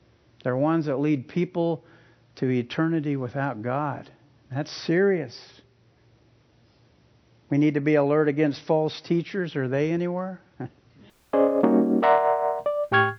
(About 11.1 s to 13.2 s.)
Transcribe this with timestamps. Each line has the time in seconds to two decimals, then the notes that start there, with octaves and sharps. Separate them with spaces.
11.33 C#4 G#4 C5 D5 D#5
11.63 G3 A#3 C#4 D#4 F#4
12.02 A#4 D5 E5 F#5 A#5 C6
12.66 D5
12.91 A2 G4 G5 C#6 F6 G#6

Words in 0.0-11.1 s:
They're ones that lead people to eternity without God. That's serious. We need to be alert against false teachers. Are they anywhere?